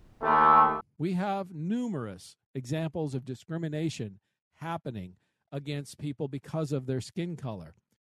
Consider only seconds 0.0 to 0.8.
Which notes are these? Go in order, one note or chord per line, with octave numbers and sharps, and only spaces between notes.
D#2 A3